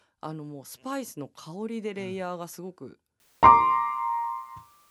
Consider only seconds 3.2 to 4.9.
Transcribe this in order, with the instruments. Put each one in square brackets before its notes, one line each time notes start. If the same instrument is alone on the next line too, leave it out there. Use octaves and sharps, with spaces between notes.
[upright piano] A#5 C6 D6